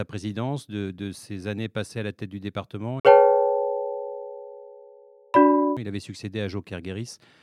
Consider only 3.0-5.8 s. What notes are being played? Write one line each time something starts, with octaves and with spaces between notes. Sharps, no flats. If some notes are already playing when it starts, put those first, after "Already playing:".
G#4 B4 C#5 G5 A5
D4 F#4 D5 B5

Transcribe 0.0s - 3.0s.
présidence, de, de, ses années passées à la tête du département?